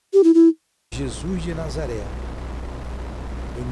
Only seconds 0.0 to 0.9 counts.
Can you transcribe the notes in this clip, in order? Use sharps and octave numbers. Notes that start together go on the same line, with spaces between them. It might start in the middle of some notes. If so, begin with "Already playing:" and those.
G4
E4
E4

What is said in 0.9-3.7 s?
Jesus de Nazaré, em